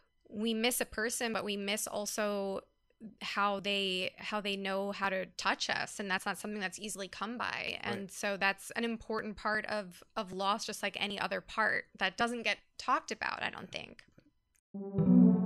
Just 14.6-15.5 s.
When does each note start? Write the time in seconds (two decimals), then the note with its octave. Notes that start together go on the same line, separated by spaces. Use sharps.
14.74 G3
14.98 E3
15.06 F#3 B3
15.22 A3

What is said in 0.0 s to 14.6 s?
we miss a person but we miss also how they how they know how to touch us and that's not something that's easily come by. And Right. so that's an important part of of loss just like any other part that doesn't get talked about i don't think.